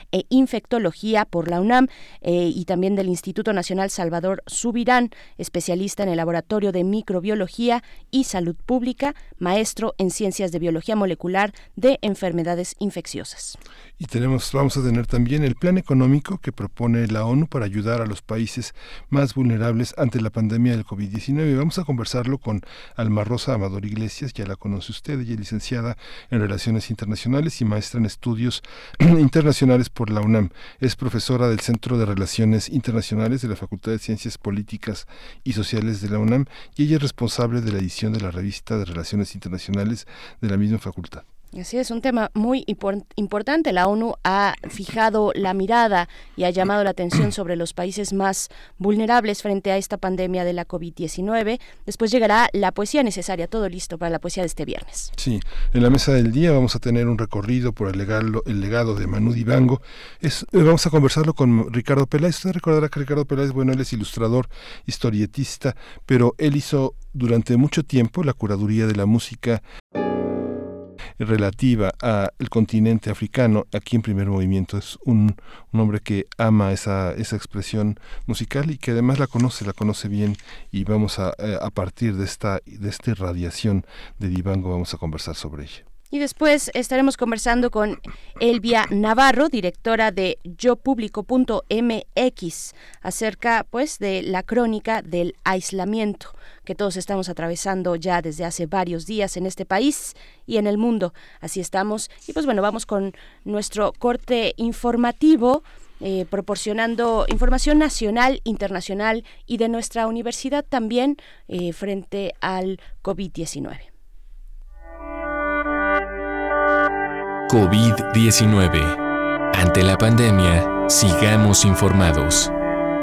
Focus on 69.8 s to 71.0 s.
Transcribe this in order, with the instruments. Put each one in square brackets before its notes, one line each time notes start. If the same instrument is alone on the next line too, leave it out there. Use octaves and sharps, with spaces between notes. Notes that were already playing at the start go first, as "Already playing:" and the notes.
[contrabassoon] B1 [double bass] F#2 [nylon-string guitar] G#4 D5